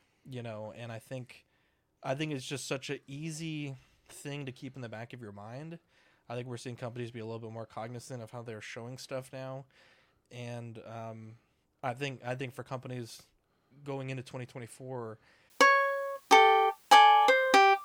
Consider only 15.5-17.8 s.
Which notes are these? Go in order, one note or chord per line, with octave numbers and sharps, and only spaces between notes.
C#5 C#6
G4 A4
A4 D5 G#5
C5
G4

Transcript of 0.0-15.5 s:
you know and i think i think it's just such an easy thing to keep in the back of your mind i think we're seeing companies be a little bit more cognizant of how they're showing stuff now and um, i think i think for companies going into 2024